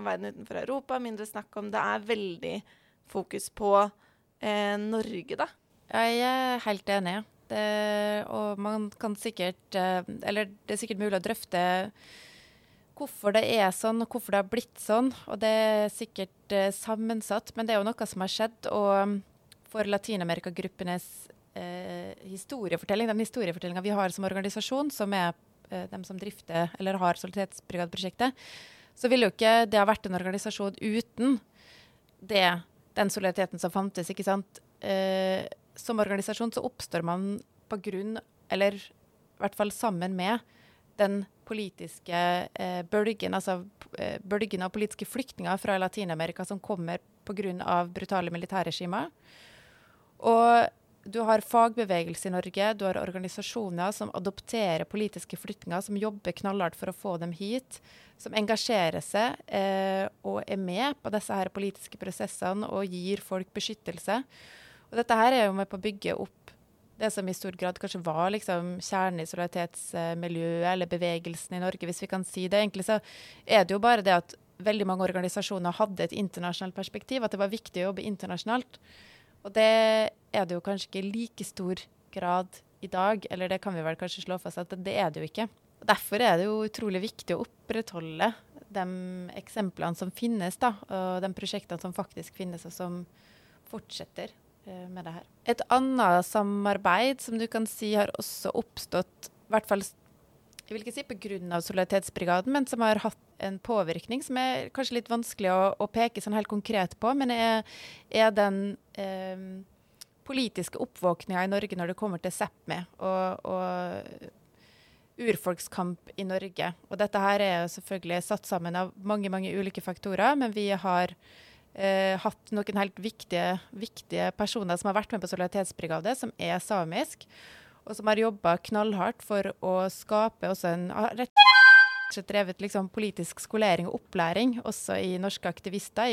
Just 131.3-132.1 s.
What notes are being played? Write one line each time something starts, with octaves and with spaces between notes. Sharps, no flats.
G#5
C6
G6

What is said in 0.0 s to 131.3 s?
om verden utenfor Europa, mindre snakk om Det er veldig fokus på eh, Norge, da. Jeg er helt enig. Det, og man kan sikkert eh, Eller det er sikkert mulig å drøfte hvorfor det er sånn, og hvorfor det har blitt sånn. Og det er sikkert eh, sammensatt, men det er jo noe som har skjedd. Og for Latin-Amerika-gruppenes eh, historiefortelling, den historiefortellinga vi har som organisasjon, som er eh, dem som drifter eller har Solidaritetsbrigadeprosjektet, så ville jo ikke det ha vært en organisasjon uten det, den solidariteten som fantes. ikke sant? Eh, som organisasjon så oppstår man på grunn, eller i hvert fall sammen med, den politiske eh, bølgen, altså eh, bølgen av politiske flyktninger fra Latin-Amerika som kommer pga. brutale militærregimer. Og du har fagbevegelse i Norge, du har organisasjoner som adopterer politiske flyktninger, som jobber knallhardt for å få dem hit, som engasjerer seg eh, og er med på disse her politiske prosessene og gir folk beskyttelse. Og dette her er jo med på å bygge opp det som i stor grad kanskje var liksom kjernen i solidaritetsmiljøet eller bevegelsen i Norge, hvis vi kan si det. Egentlig så er det jo bare det at veldig mange organisasjoner hadde et internasjonalt perspektiv, at det var viktig å jobbe internasjonalt. Og det er det jo kanskje ikke i like stor grad i dag, eller det kan vi vel kanskje slå fast at det er det jo ikke. Derfor er det jo utrolig viktig å opprettholde de eksemplene som finnes, da, og de prosjektene som faktisk finnes, og som fortsetter eh, med det her. Et annet samarbeid som du kan si har også oppstått, i hvert fall jeg vil ikke si pga. Solidaritetsbrigaden, men som har hatt en påvirkning som er kanskje litt vanskelig å, å peke sånn helt konkret på. Men er, er den eh, politiske oppvåkninga i Norge når det kommer til Sápmi og, og urfolkskamp i Norge. Og dette her er selvfølgelig satt sammen av mange mange ulike faktorer, men vi har eh, hatt noen helt viktige, viktige personer som har vært med på Solidaritetsbrigade, som er samisk og som har jobba knallhardt for å skape også en rett